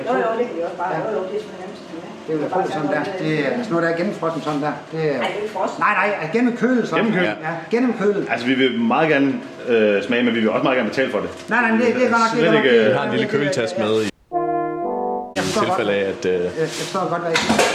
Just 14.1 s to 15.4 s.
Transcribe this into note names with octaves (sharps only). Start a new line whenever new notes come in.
D#3 F4
G3 A3 B3